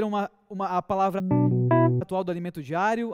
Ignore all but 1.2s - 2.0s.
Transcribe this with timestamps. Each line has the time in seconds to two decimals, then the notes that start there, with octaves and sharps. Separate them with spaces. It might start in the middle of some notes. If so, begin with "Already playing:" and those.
Already playing: F#3
1.31 B2 D4
1.51 B2
1.71 B2 E4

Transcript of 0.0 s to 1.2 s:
uma, uma, a palavra